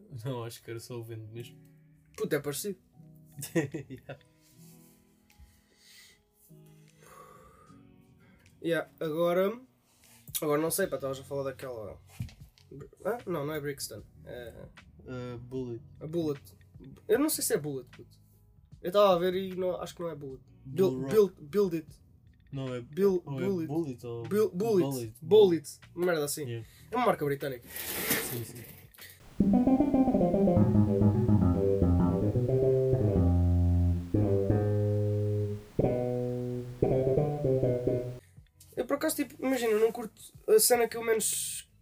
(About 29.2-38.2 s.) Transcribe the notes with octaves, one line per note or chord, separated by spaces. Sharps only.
G3
B3
C4
D4
C4
B3
G3
F3
G3
F3
G#2
B2
G#2
G2
G#2
B2
G#2
F2
G2
F2
F2
G2
G#2
B2
C3
C3
B2
G#2
G2
F2
G#2
G2
G#2
C3
B2
B2
C3
C3
D3
C3
B2
B2